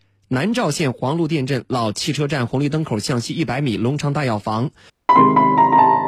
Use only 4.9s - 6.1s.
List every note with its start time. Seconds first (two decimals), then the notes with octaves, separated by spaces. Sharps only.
5.09 B5
5.15 C3 D#3 G#3 C6
5.36 B5
5.58 A#5
5.72 A#5
5.78 A5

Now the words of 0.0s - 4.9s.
南召县黄路店镇老汽车站红绿灯口向西一百米龙昌大药房，